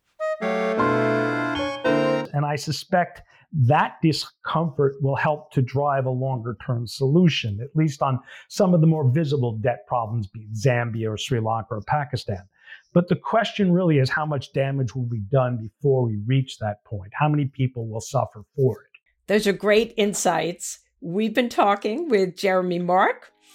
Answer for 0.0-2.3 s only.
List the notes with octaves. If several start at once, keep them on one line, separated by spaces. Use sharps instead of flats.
D#5
F#3 A3 G4 C#5 F5
B2 D4 E4 F4 C5 C6
C#5 G#5 C#6 G7
D3 A#3 C4 E4 A#4 C5 A#5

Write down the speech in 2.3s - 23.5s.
And I suspect that discomfort will help to drive a longer term solution, at least on some of the more visible debt problems, be it Zambia or Sri Lanka or Pakistan. But the question really is how much damage will be done before we reach that point? How many people will suffer for it? Those are great insights. We've been talking with Jeremy Mark,